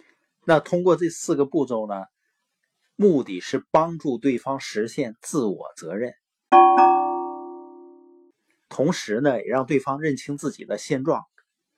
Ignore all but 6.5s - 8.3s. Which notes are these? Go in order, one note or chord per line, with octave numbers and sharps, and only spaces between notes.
C#4 D#4 F4 D5 A5 C#6
C#4 D#4 D5 A#5 D6